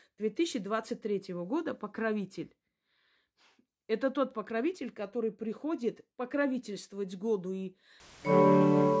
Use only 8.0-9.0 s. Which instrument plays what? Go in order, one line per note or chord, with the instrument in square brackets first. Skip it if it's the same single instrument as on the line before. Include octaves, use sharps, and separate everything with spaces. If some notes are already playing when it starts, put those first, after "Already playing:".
[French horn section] D3 [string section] F#3 G3 A3 [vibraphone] C#5 B5 C#6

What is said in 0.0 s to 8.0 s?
2023 года покровитель. Это тот покровитель, который приходит покровительствовать году и,